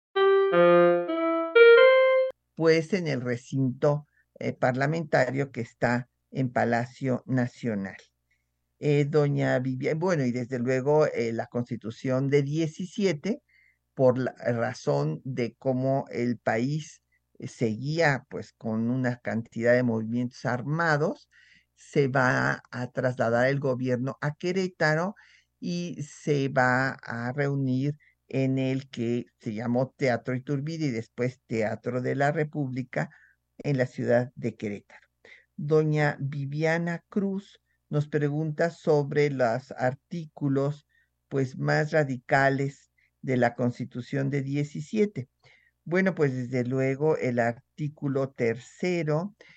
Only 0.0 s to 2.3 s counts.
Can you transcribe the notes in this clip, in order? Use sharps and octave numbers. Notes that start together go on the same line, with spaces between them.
G4
F3
E4
A#4
C5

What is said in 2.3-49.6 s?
pues en el recinto eh, parlamentario que está en Palacio Nacional. Eh, doña Viviana, bueno, y desde luego la constitución de 17, por la razón de cómo el país seguía pues con una cantidad de movimientos armados, se va a trasladar el gobierno a Querétaro y se va a reunir en el que se llamó Teatro Iturbide y después Teatro de la República en la ciudad de Querétaro. Doña Viviana Cruz nos pregunta sobre los artículos pues más radicales de la Constitución de 17. Bueno, pues desde luego el artículo tercero,